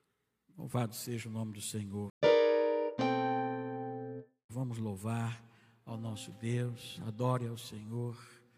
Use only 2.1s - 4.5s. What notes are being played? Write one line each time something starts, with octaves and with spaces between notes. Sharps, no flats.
D#4 G#4 A#4 B4 D5
B2 C4 A4 C#5 G5